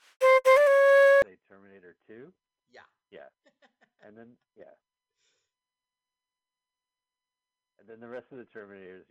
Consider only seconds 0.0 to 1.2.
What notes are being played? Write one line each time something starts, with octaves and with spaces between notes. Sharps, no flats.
C5
C5
D5
C#5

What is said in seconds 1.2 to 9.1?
say Terminator Two, Yeah. yeah, and then yeah, and then the rest of the Terminators.